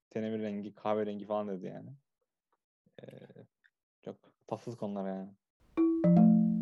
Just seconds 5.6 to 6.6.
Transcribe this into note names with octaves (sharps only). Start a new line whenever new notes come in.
E4
F3
A3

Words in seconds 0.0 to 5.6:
tenimin rengi kahverengi falan dedi yani. E, çok tatsız konular yani.